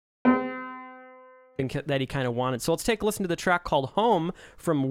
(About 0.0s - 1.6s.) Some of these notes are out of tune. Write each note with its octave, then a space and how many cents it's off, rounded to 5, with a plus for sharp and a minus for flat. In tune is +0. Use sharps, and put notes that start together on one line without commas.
C4 -35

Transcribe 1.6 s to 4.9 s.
something that he kind of wanted. So let's take a listen to the track called Home from